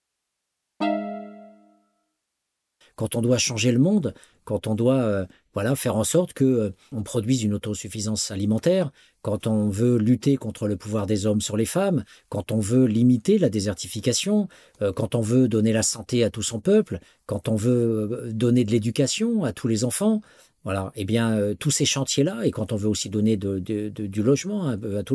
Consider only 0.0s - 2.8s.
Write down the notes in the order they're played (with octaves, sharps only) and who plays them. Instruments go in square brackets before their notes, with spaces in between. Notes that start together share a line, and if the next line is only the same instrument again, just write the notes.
[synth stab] G#3 D#4 E5 F5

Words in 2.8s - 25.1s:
quand on doit changer le monde, quand on doit euh, voilà faire en sorte que on produise une autosuffisance alimentaire, quand on veut lutter contre le pouvoir des hommes sur les femmes, quand on veut limiter la désertification, quand on veut donner la santé à tout son peuple, quand on veut donner de l'éducation à tous les enfants, Voilà. Eh bien, tous ces chantiers-là, et quand on veut aussi donner du logement à, tout